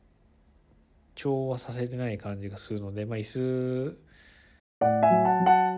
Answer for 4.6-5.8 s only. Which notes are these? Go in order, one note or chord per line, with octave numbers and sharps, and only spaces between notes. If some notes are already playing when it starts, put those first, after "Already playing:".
A2 D5 F#5
E5 G#5
F#3
F#5 A5
F#3
F#5 A5